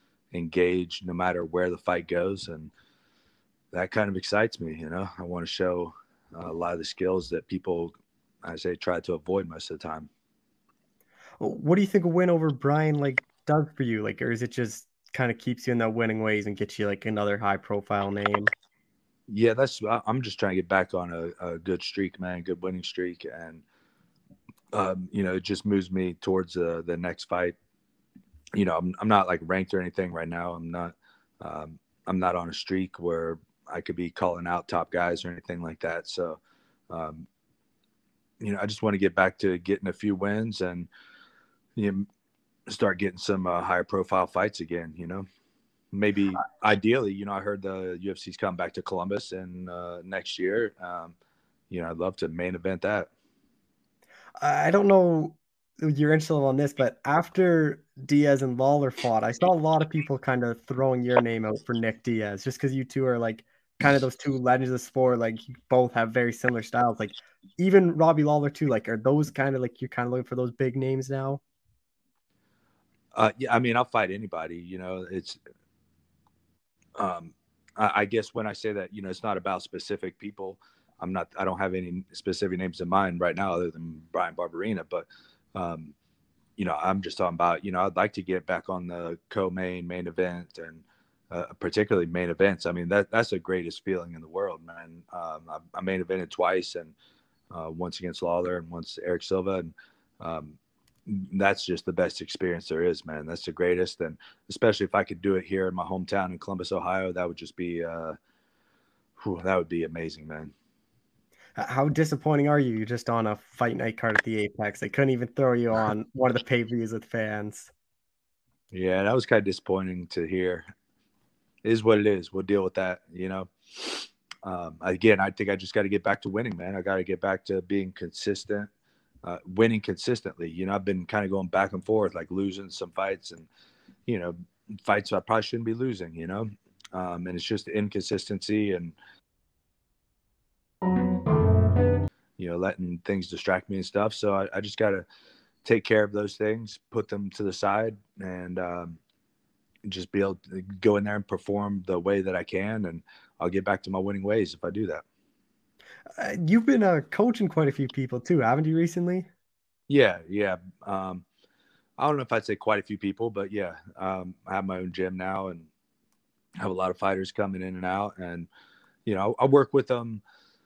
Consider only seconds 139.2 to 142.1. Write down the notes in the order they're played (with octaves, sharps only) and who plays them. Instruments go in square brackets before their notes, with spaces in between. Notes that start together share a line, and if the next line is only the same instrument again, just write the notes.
[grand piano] F2 A#5 [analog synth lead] F#3
[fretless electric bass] B3
[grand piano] C#2 C6 D6 [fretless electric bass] D#3 [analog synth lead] A3
[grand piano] A#1 A#4 [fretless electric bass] F#2
[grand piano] C3 D#3 D4 [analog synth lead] B3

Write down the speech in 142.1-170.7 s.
you know, letting things distract me and stuff. So I, I just got to take care of those things, put them to the side and, um, just be able to go in there and perform the way that I can. And I'll get back to my winning ways if I do that. Uh, you've been uh, coaching quite a few people too, haven't you recently? Yeah. Yeah. Um, I don't know if I'd say quite a few people, but yeah, um, I have my own gym now and have a lot of fighters coming in and out. And, you know, I, work with them.